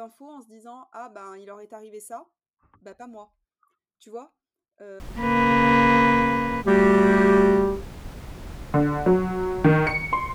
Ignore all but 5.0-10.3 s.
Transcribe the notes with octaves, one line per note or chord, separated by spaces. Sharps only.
C#3 A#3 B4
G3 A3 F#4 G4
D3
F#3
D#3
C#7
C6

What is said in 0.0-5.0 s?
infos en se disant, ah ben il leur est arrivé ça, bah pas moi, tu vois.